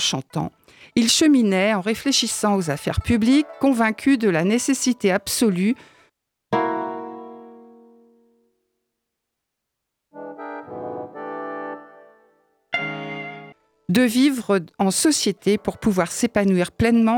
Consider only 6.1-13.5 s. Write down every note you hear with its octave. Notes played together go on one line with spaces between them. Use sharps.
A#3 E4 F#4
E3 G#3 D4
D4 G#4 A#4 E5 G5
F2 G#2 B2 D3 E3 B3
E3 A3 D4 G4 A4 D5
D#3 G#3 C#4 F5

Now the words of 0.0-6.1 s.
chantant. Il cheminait en réfléchissant aux affaires publiques, convaincu de la nécessité absolue